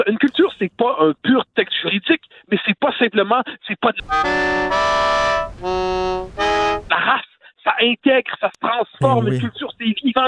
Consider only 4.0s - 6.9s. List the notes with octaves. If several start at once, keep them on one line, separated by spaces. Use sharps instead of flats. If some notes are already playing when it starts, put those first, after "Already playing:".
G5 D#6
F#3 D4
D5 E5 B5
F#3
E4 G#4 D#5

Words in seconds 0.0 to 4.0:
Une culture, c'est pas un pur texte juridique, mais c'est pas simplement, c'est pas de